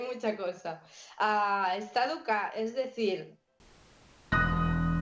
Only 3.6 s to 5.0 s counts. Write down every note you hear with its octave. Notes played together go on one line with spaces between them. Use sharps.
E1 D#6 F#6 A#6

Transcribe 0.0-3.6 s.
mucha cosa. Ah, está educa, es decir,